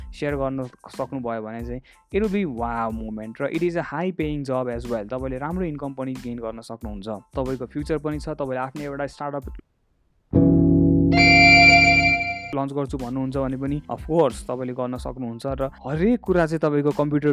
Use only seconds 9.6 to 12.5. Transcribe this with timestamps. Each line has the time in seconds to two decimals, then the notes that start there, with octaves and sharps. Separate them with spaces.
10.33 B1 F#2 E3
11.13 F5 D7